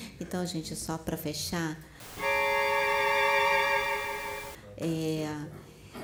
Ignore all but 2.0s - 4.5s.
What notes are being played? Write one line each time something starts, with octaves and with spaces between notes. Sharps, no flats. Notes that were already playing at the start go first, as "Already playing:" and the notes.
G#4 C#5 A5 A#5 D6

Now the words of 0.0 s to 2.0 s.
Então, gente, só para fechar,